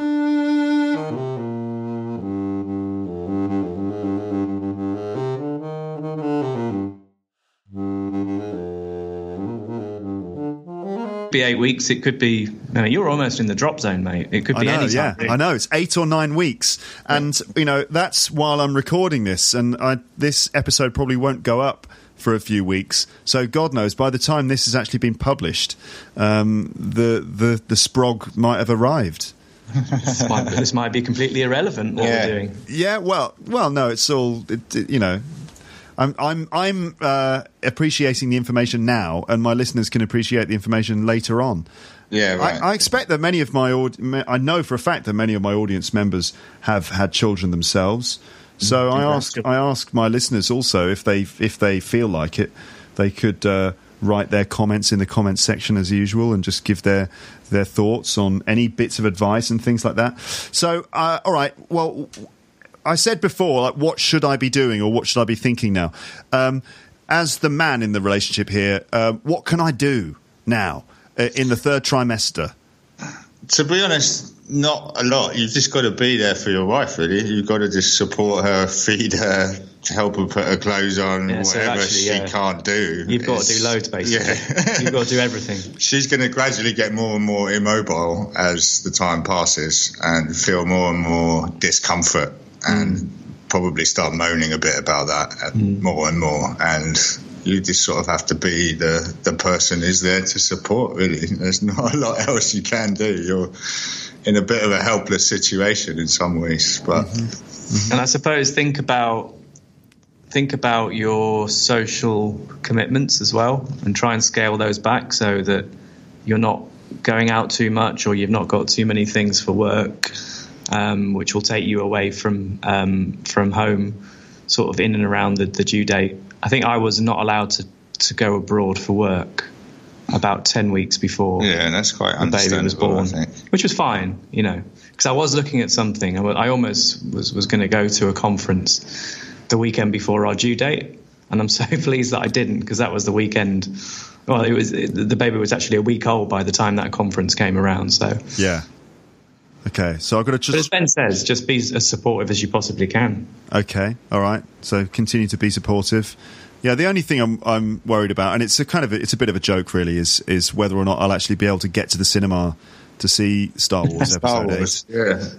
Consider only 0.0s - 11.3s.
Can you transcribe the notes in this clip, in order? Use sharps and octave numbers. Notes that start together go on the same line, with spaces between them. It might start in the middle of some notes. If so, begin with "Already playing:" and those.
Already playing: D4
D#3
A#2
C3
A#2
F2
G2
G2
F2
G2
G2
F2
G2
G#2
G2
G#2
G2
G2
G2
G2
G#2
C3
D3
D#3
D3
D#3
D#3
D3
C3
A#2
G2
G2
G2
G2
G#2
F2
G2
A#2
G#2
A#2
G#2
G2
F2
D3
F3
G3
A#3
G#3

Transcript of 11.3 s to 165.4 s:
be eight weeks. It could be. I mean, you're almost in the drop zone, mate. It could I be know, any yeah, time. I know. It's eight or nine weeks, and you know that's while I'm recording this, and I, this episode probably won't go up for a few weeks. So God knows, by the time this has actually been published, um, the the the sprog might have arrived. This might, be- this might be completely irrelevant what Yeah. we're doing. Yeah, well, well, no, it's all it, it- you know. I'm I'm I'm uh, appreciating the information now, and my listeners can appreciate the information later on. Yeah, right. I, I expect that many of my aud- I know for a fact that many of my audience members have had children themselves. So I ask I ask my listeners also if they if they feel like it, they could uh, write their comments in the comments section as usual and just give their their thoughts on any bits of advice and things like that. So uh, all right, well. I said before, like, what should I be doing or what should I be thinking now? Um, as the man in the relationship here, uh, what can I do now uh, in the third trimester? to be honest, not a lot. You've just got to be there for your wife, really. You've got to just support her, feed her, help her put her clothes on, Yeah, so whatever actually, she yeah. can't do. You've got to do loads, basically. Yeah. You've got to do everything. She's going to gradually get more and more immobile as the time passes and feel more and more discomfort and mm. probably start moaning a bit about that uh, more and more. And you just sort of have to be the, the person who's there to support, really. There's not a lot else you can do. You're in a bit of a helpless situation in some ways. But mm-hmm. Mm-hmm. And I suppose think about think about your social commitments as well, and try and scale those back so that you're not going out too much, or you've not got too many things for work, um, which will take you away from um, from home, sort of in and around the, the due date. I think I was not allowed to to go abroad for work about ten weeks before yeah, that's quite the baby was born, I think. which was fine, you know, because I was looking at something. I, I almost was, was going to go to a conference the weekend before our due date, and I'm so pleased that I didn't because that was the weekend. Well, it was it, the baby was actually a week old by the time that conference came around. So, Yeah. Okay, so I've got to but as. Ben says, just be as supportive as you possibly can. Okay, all right. So continue to be supportive. Yeah, the only thing I'm I'm worried about, and it's a kind of a, it's a bit of a joke, really, is is whether or not I'll actually be able to get to the cinema to see Star Wars Star Episode Wars, Eight. yeah,